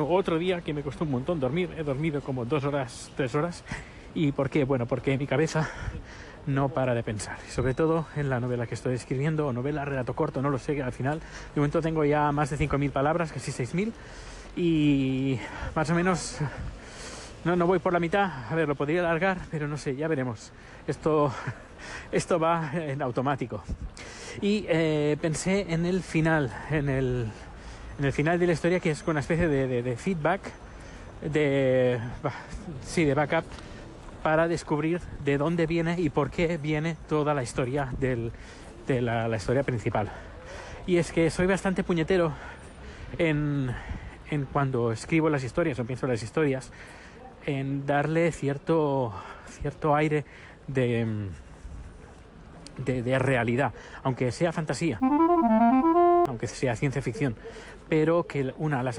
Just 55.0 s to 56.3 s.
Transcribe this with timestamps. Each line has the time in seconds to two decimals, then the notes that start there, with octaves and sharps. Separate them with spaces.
55.02 C4
55.10 D4
55.18 E4
55.28 F4
55.36 E4
55.42 A#3
55.48 A3
55.59 A#3
55.71 C4
55.83 E4
55.94 F4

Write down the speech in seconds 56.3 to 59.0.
aunque sea ciencia ficción, pero que una, las